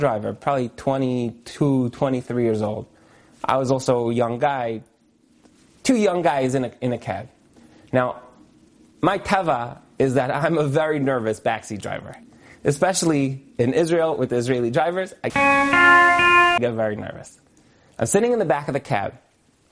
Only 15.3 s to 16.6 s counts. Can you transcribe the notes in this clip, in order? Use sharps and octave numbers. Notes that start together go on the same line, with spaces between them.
C#4
F4
F4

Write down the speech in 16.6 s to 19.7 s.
get very nervous. I'm sitting in the back of the cab,